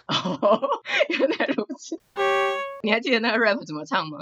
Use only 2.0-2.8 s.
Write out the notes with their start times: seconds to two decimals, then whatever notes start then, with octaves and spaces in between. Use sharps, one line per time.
2.17 G4 C#5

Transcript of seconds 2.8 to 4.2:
你还记得那个 rap 怎么唱吗？